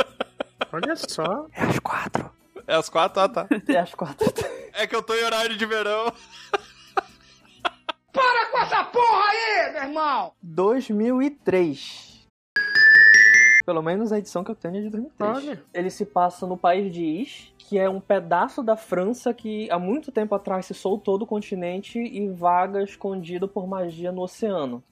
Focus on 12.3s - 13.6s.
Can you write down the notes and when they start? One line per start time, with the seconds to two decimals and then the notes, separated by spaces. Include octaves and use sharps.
12.56 G#6
12.75 A6
12.95 A#6
13.14 B6
13.34 C7